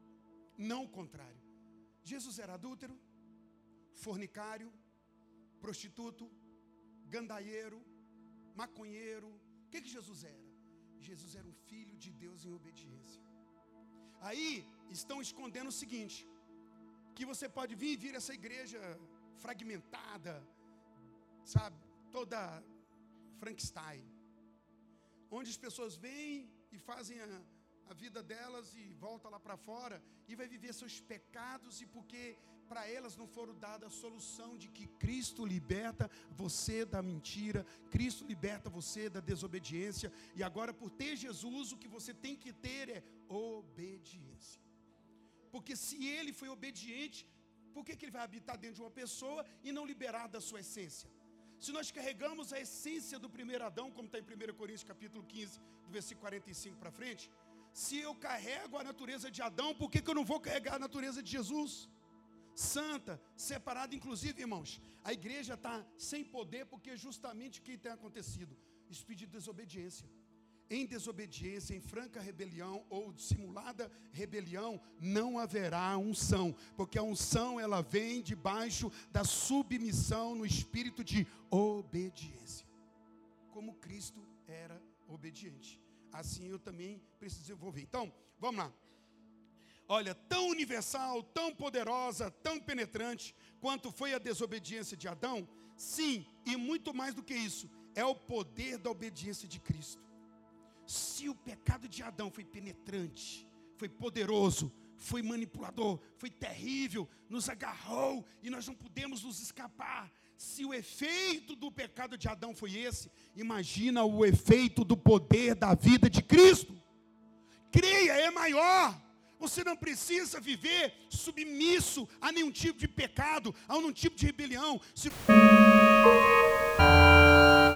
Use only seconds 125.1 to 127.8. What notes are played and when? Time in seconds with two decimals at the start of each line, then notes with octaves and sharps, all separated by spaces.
125.29 G#3 A3 C#5 D#5
126.04 A#4 A5 C6
126.79 E2 D3 G5 B5 F6